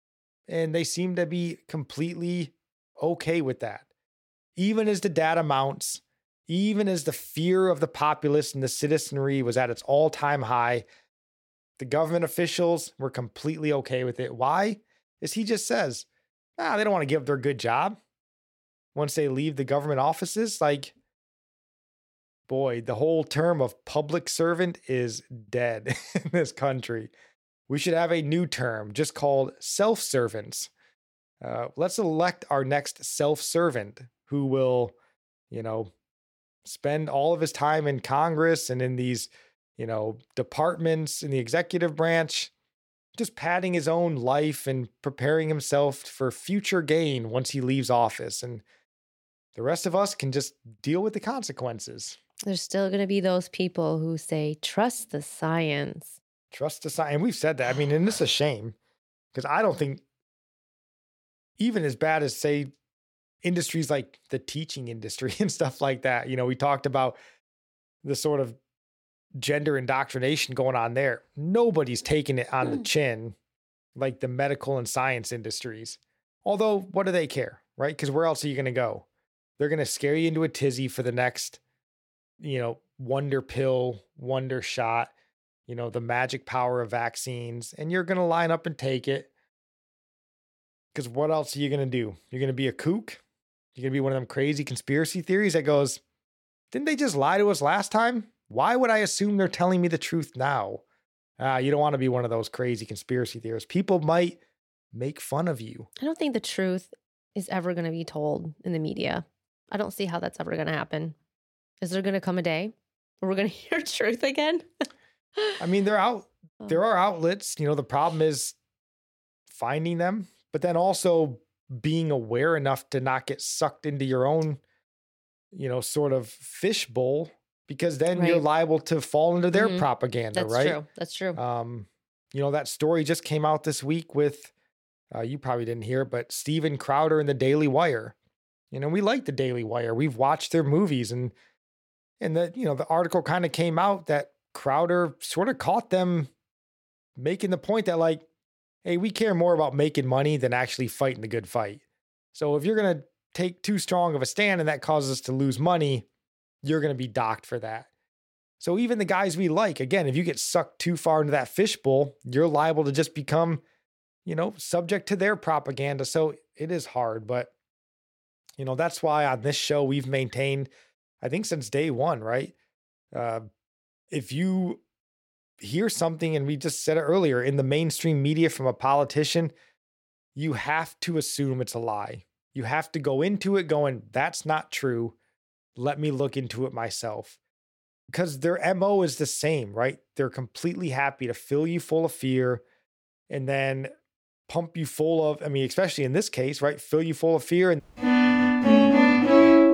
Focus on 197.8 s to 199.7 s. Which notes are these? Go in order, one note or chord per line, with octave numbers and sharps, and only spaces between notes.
B3 D4
A3 C#4
B3 D4
C#4 E4